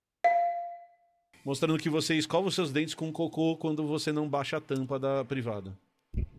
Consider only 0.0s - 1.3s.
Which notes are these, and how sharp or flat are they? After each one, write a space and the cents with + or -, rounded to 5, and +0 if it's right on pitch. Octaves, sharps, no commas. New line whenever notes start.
F5 -15